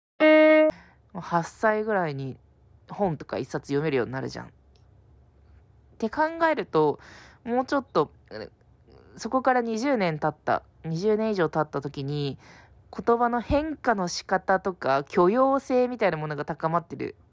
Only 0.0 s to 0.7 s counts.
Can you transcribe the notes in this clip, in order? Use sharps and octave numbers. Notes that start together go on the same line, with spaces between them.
D#4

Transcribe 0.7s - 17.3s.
8歳ぐらいに 本とか一冊読めるようになるじゃん。って考えると、もうちょっと、そこから20年経った、20年以上経った時に、言葉の変化の仕方とか許容性みたいなものが高まってる